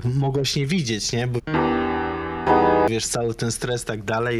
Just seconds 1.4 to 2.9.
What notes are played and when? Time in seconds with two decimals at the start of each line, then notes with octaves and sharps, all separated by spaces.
1.47 D#3
1.54 E2 E3 D4 G4 A#4
2.46 E2 E3 G3 B3 D#4 G#4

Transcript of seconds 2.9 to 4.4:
wiesz, cały ten stres tak dalej,